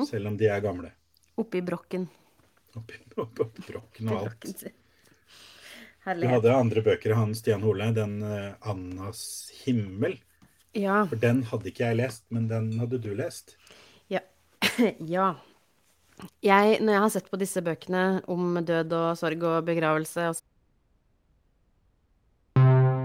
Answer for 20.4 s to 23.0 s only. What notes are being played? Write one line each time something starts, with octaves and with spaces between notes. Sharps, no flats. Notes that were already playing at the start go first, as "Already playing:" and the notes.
C3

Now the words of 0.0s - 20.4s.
Selv om de er gamle. Oppi brokken. Oppi, oppi, oppi brokken og alt. Herlig. Du hadde andre bøker av han Stian Hole, den uh, 'Annas himmel'. Ja. For den hadde ikke jeg lest, men den hadde du lest. Ja. ja. Jeg, når jeg har sett på disse bøkene om død og sorg og begravelse osv.,